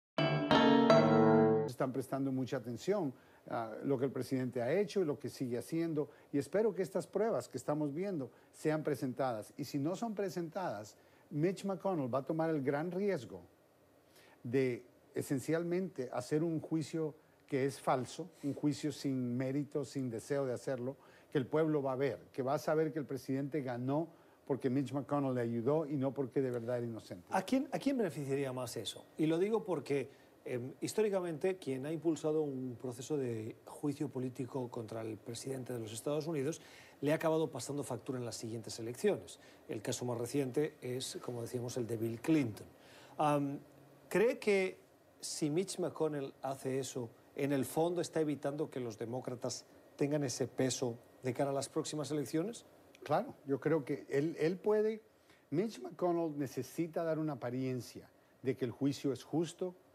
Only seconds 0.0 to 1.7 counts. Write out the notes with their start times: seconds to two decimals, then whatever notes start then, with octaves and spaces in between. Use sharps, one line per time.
0.18 D#2 D3 E4
0.51 C#3 A#3 D#4 G#4 A4
0.90 A2 D#3 E5